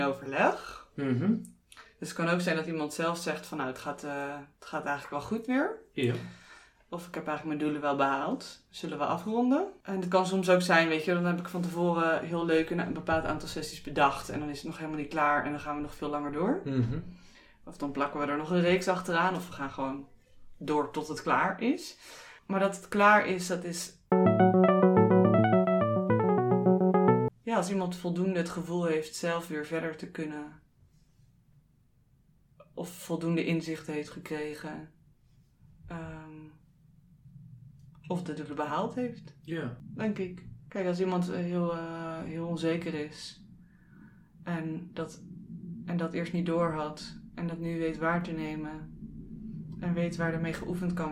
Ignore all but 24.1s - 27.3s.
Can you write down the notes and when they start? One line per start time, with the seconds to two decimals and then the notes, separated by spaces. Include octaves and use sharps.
24.12 F#3 A4
24.26 A2 E5
24.40 F#3 F#5
24.54 F#3
24.64 E5
24.68 F#3 D5
24.83 F#3 B4
24.97 A2 A4
25.10 F#3 B4
25.25 A2 D5
25.34 E5
25.39 A2
25.44 F#5
25.52 F#3 E5
25.67 F#3 E5
25.81 A2 D5
25.96 F#3
26.09 A2 B4
26.20 A4
26.24 F#3
26.29 G#4
26.37 B2 F#4
26.51 F#3 G#4
26.66 F#3
26.80 F#3
26.94 F#3 G#4
27.08 B2 A4